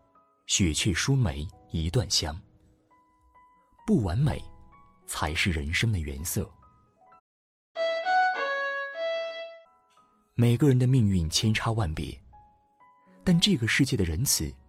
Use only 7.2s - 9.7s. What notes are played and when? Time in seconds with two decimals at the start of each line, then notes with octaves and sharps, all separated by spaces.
7.76 E5
8.05 F#5
8.35 C#5
8.95 E5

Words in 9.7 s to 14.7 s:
每个人的命运千差万别，但这个世界的仁慈